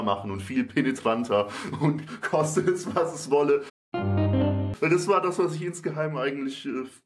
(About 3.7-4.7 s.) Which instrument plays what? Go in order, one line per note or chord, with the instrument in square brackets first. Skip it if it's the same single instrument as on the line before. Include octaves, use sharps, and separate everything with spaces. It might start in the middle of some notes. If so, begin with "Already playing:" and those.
[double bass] G2 [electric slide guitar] F4
[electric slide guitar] D#4
C4
D4